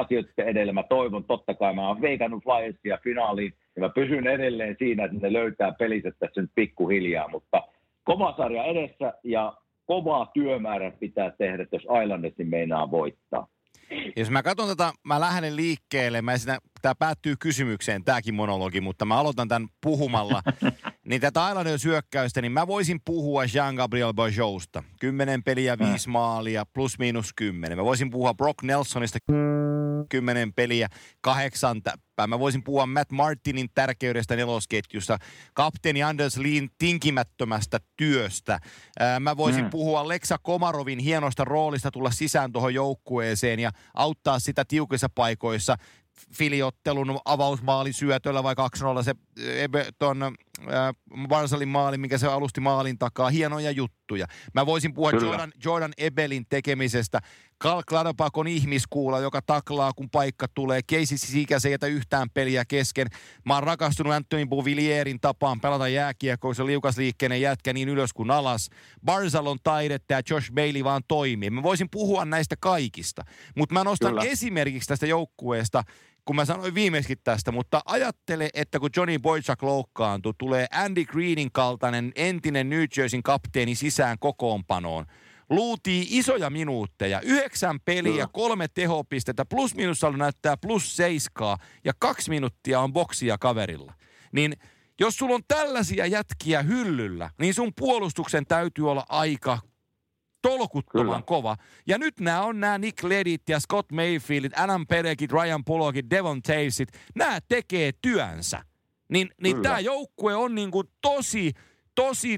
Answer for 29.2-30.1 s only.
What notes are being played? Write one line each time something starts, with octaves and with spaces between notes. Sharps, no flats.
D3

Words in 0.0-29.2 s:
asioita edelle. Mä toivon, totta kai mä oon veikannut Flyersia finaaliin ja mä pysyn edelleen siinä, että ne löytää peliset tässä nyt pikkuhiljaa, mutta kova sarja edessä ja kovaa työmäärä pitää tehdä, jos Islandersin meinaa voittaa. Jos mä katson tätä, mä lähden liikkeelle, mä esitän, tämä päättyy kysymykseen, tämäkin monologi, mutta mä aloitan tämän puhumalla. niin tätä Islanders syökkäystä, niin mä voisin puhua Jean-Gabriel Bajousta. Kymmenen peliä, viisi maalia, plus miinus kymmenen. Mä voisin puhua Brock Nelsonista